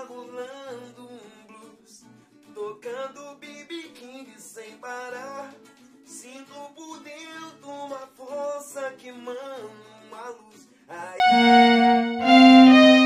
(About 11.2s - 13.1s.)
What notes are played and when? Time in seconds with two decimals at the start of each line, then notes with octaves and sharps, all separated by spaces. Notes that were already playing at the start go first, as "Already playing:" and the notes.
Already playing: F#5
11.30 A#3
12.24 C4 F5
12.71 D#5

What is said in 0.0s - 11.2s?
rolando um blues. Tocando BB King sem parar. Sinto por dentro uma força que manda uma luz. A